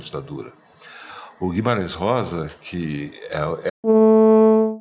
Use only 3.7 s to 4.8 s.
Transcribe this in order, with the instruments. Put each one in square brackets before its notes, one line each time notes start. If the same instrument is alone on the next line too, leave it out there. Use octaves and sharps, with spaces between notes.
[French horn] A3